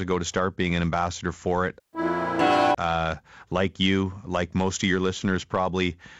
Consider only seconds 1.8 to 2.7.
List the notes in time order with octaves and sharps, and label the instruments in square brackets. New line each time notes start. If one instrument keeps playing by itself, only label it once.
[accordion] F2 A#2 E4
[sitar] G2 [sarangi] F#5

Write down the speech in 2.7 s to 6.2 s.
Uh, like you, like most of your listeners probably,